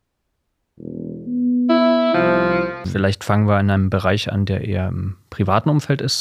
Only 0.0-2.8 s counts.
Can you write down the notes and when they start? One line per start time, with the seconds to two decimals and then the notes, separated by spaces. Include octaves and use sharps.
0.78 E1
1.27 B3
1.70 E4
2.14 C2 F3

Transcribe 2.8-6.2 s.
Vielleicht fangen wir in einem Bereich an, der eher im privaten Umfeld ist.